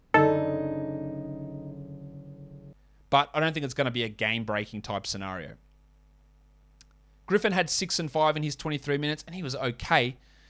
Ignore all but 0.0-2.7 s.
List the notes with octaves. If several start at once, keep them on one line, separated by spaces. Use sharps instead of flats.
F#1 D3 D#4 G#4 A4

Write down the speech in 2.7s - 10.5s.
But I don't think it's going to be a game breaking type scenario. Griffin had 6 and 5 in his 23 minutes, and he was okay.